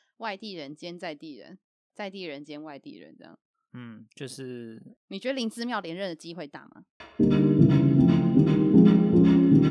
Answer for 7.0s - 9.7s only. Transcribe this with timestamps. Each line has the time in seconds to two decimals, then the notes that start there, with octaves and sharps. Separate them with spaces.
7.19 D3 G3 A#3 D#4
7.58 C#3 E3 G3
7.96 F3 A3 C4 E4
8.34 D#3 G3 C4
8.73 F3 G#3 C4
9.12 F3 G#3 C#4 F4
9.51 D#3 G3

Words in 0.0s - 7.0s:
外地人兼在地人，在地人兼外地人这样。嗯，就是你觉得林之妙连任的机会大吗？